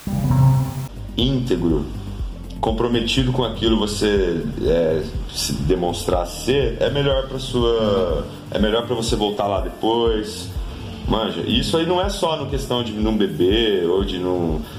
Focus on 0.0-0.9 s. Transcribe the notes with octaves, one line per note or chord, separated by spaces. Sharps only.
G3
C#3
E3
B3
C3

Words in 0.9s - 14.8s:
íntegro comprometido com aquilo você é, se demonstrar ser, é melhor para sua, é melhor para você voltar lá depois. Manja, isso aí não é só no questão de não beber ou de não